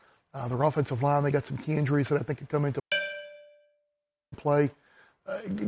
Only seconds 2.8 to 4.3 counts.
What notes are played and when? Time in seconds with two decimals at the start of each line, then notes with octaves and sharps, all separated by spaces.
2.92 D5 G6 D7 F#7